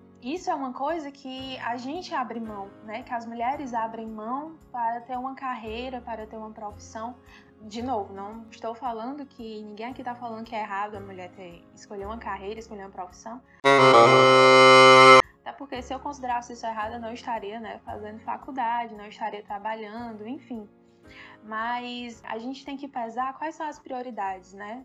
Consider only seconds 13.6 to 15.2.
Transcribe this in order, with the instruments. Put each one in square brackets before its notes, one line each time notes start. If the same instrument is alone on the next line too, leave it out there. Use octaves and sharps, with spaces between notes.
[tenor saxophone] C#3
C3
A#2
C3